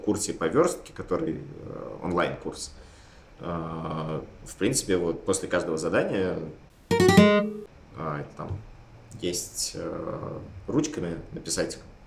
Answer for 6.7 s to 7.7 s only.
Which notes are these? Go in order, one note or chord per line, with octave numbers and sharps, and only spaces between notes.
A#4
F#4
G4
G#3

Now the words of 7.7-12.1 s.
э, там есть э, ручками написать